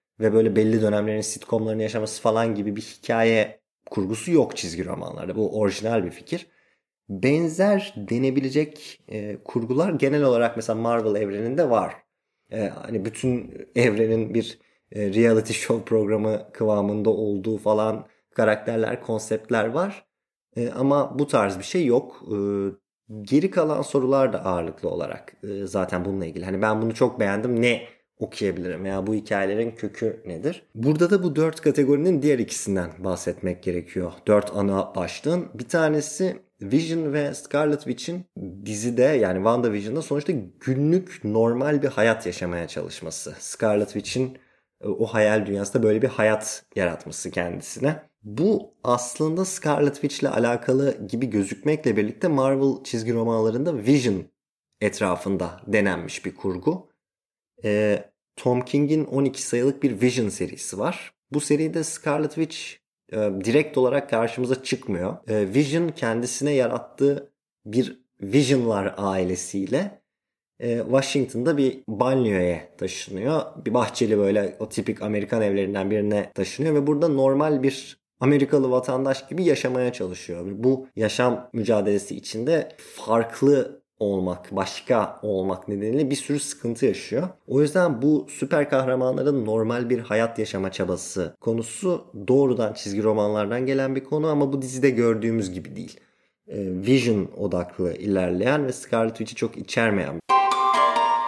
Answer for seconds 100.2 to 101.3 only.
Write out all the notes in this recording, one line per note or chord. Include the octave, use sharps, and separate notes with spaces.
G4 C5 C6
D6
E4 A#4 D5 C6
A#5